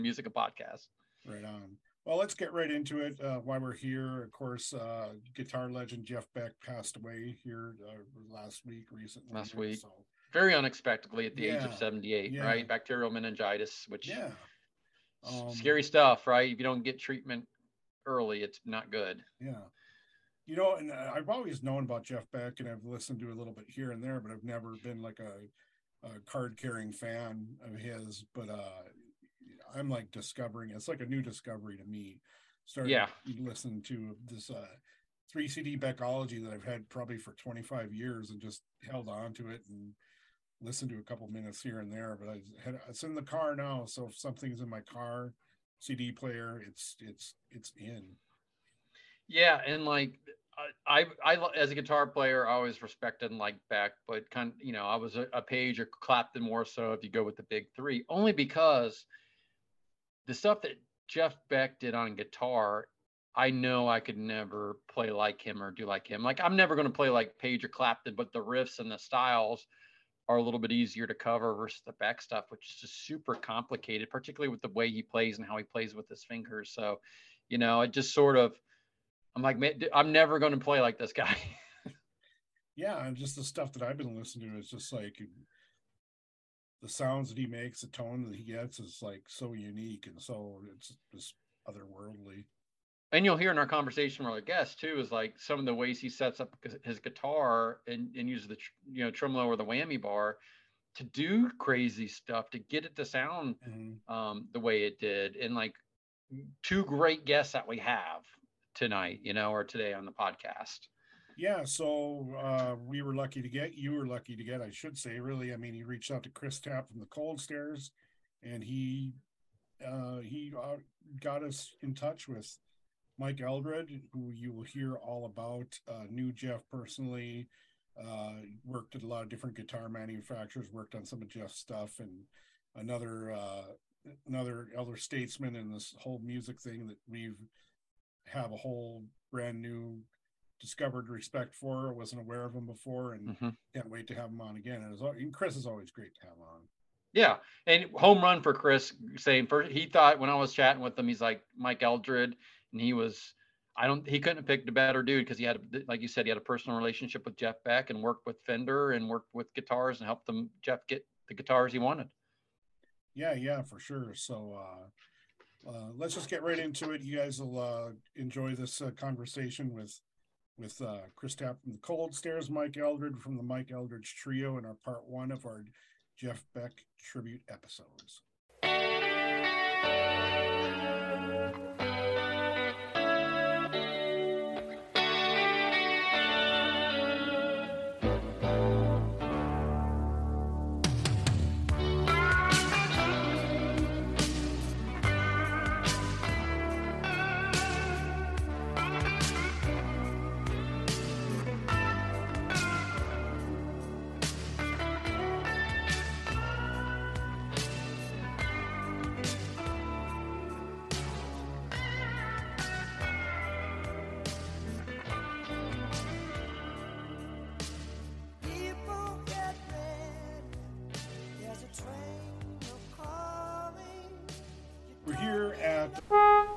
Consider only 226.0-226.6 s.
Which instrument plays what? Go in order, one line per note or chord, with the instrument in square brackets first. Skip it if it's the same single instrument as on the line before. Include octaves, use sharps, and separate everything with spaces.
[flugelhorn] G#4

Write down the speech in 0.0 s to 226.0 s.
music and podcasts. Right on. Well, let's get right into it. Uh, why we're here, of course, uh, guitar legend Jeff Beck passed away here uh, last week, recently. Last week. So Very unexpectedly at the age of 78, yeah. right? Bacterial meningitis, which yeah, Um, scary stuff, right? If you don't get treatment early, it's not good. Yeah. You know, and uh, I've always known about Jeff Beck and I've listened to a little bit here and there, but I've never been like a, a card carrying fan of his. But uh I'm like discovering it's like a new discovery to me. Started Yeah. listening to this uh three CD Beckology that I've had probably for 25 years and just held on to it and listened to a couple minutes here and there. But I had it's in the car now, so if something's in my car, CD player, it's it's it's in. Yeah, and like I, I, I as a guitar player, I always respected and liked Beck, but kind you know, I was a, a Page or Clapton more so if you go with the big three, only because the stuff that Jeff Beck did on guitar, I know I could never play like him or do like him. Like I'm never going to play like Page or Clapton, but the riffs and the styles are a little bit easier to cover versus the Beck stuff, which is just super complicated, particularly with the way he plays and how he plays with his fingers. So, you know, it just sort of I'm like, man, I'm never going to play like this guy. yeah and just the stuff that i've been listening to is just like the sounds that he makes the tone that he gets is like so unique and so it's just otherworldly and you'll hear in our conversation with our guest too, is like some of the ways he sets up his guitar and, and uses the tr- you know tremolo or the whammy bar to do crazy stuff to get it to sound um, the way it did. And like two great guests that we have tonight, you know, or today on the podcast. Yeah so uh we were lucky to get you were lucky to get i should say really i mean he reached out to chris tapp from the cold stares and he uh he uh, got us in touch with mike eldred who you will hear all about uh knew jeff personally uh worked at a lot of different guitar manufacturers worked on some of jeff's stuff and another uh another elder statesman in this whole music thing that we've have a whole brand new discovered respect for I wasn't aware of him before and Mhm. can't wait to have him on again and, and chris is always great to have on Yeah, and home run for Chris. Saying first, he thought when I was chatting with him, he's like Mike Eldred, and he was. I don't. He couldn't have picked a better dude because he had, like you said, he had a personal relationship with Jeff Beck and worked with Fender and worked with guitars and helped them Jeff get the guitars he wanted. yeah yeah for sure so uh uh, let's just get right into it. You guys will uh, enjoy this uh, conversation with with uh, Chris Tapp from the Cold Stares, Mike Eldred from the Mike Eldred Trio, in our part one of our Jeff Beck tribute episodes. At